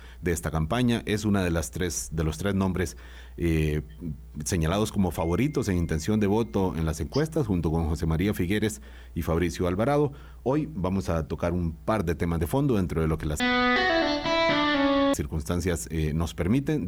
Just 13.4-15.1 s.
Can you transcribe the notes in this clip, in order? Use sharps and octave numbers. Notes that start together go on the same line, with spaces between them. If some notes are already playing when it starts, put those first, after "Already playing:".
Already playing: B3
F#4
E4
D4
E4
D4
C#4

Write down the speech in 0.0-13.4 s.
de esta campaña, es una de las tres de los tres nombres señalados como favoritos en intención de voto en las encuestas, junto con José María Figueres y Fabricio Alvarado. Hoy vamos a tocar un par de temas de fondo dentro de lo que las